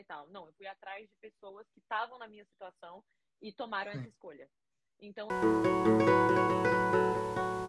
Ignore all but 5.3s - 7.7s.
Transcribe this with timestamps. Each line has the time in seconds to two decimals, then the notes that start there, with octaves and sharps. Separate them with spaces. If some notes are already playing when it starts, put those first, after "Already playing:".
Already playing: F#3 B4
5.42 A2
5.64 F#3 C#5
5.85 A2
6.00 C#5
6.07 F#3 B4
6.29 F#3
6.36 C#5
6.50 F#3
6.65 B4
6.72 F#3
6.93 F#3 A4
7.15 F#3
7.36 F#3 F#4